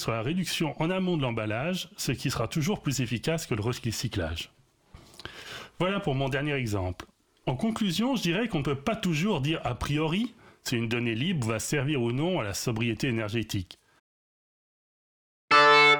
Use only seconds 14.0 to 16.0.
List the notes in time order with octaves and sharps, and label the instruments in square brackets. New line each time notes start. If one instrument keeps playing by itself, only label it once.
[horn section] D3 [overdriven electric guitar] A4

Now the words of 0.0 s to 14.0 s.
sur la réduction en amont de l'emballage, ce qui sera toujours plus efficace que le recyclage. Voilà pour mon dernier exemple. En conclusion, je dirais qu'on ne peut pas toujours dire a priori si une donnée libre va servir ou non à la sobriété énergétique.